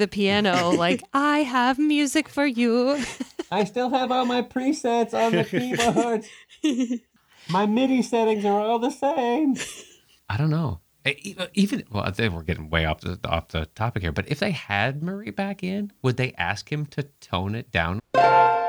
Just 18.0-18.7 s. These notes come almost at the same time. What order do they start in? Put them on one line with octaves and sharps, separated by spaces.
C5 F5 A5 A#4